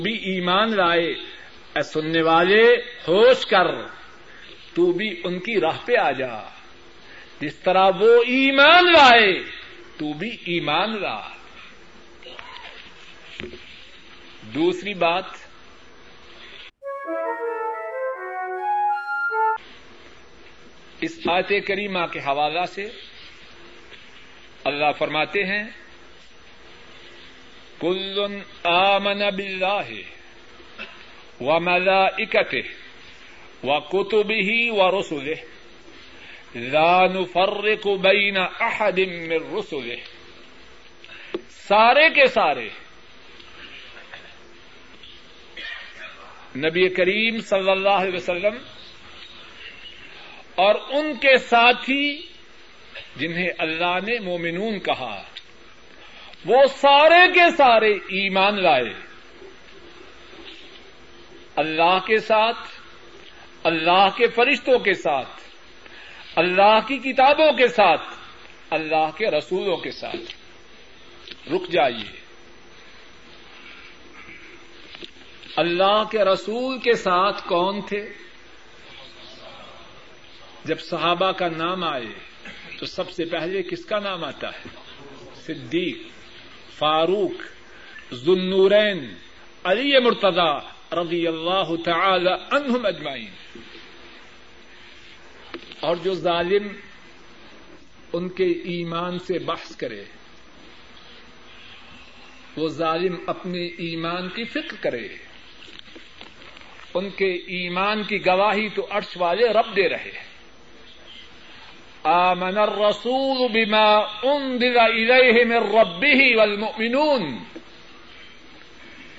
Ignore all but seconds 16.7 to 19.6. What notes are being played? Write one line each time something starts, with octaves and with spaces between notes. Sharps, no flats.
C#5
E4
A#4
A4
E5
C5
F#4
G#5
F6
A4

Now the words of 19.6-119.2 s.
اس آیت کریمہ کے حوالہ سے اللہ فرماتے ہیں، کل آمن باللہ و ملائکته و کتب ہی و رسول لان فرق بین احد من رسول سارے کے سارے نبی کریم صلی اللہ علیہ وسلم اور ان کے ساتھی جنہیں اللہ نے مومنون کہا، وہ سارے کے سارے ایمان لائے۔ اللہ کے ساتھ، اللہ کے فرشتوں کے ساتھ اللہ کی کتابوں کے ساتھ، اللہ کے رسولوں کے ساتھ۔ رک جائیے۔ اللہ کے رسول کے ساتھ کون تھے؟ جب صحابہ کا نام آئے، تو سب سے پہلے کس کا نام آتا ہے؟ صدیق، فاروق ذنورین علی مرتضی رضی اللہ تعالی عنہم اجمعین۔ اور جو ظالم ان کے ایمان سے بحث کرے، وہ ظالم اپنے ایمان کی فکر کرے۔ ان کے ایمان کی گواہی تو عرش والے رب دے رہے۔ آمن الرسول بما انزل الیہ من ربہ والمؤمنون۔